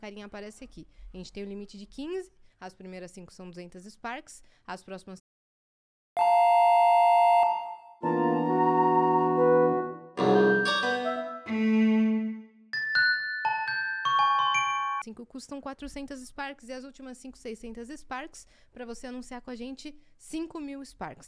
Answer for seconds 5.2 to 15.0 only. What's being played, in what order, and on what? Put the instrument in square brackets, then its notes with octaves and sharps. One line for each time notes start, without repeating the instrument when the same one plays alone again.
[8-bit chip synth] F5 A5 A#5
[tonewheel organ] E3 B3 D4 [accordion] A#3 F4 A5 [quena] A#5
[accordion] F#4
[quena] B4
[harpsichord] C2 F2 G#2 [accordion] F#3
[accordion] G6
[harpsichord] C#5 D5 A#5
B3
[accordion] E5
[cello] A3
[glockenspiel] A6
F#6
A5
G6
C#6
G#5
C6
D7